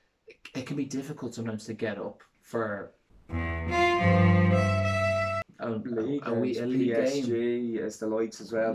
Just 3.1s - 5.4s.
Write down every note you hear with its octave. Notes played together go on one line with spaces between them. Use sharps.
E2
F4
G2 F3
E5
E5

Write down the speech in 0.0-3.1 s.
It, it can be difficult sometimes to get up for